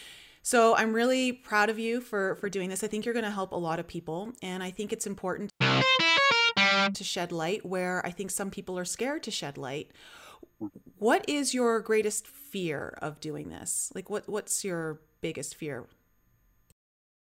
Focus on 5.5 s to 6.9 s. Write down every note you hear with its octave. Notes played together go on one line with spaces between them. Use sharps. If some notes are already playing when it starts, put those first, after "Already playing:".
C2
C5
E4
C#5
A#4
G3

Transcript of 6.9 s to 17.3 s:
to shed light where I think some people are scared to shed light. What is your greatest fear of doing this? Like what what's your biggest fear?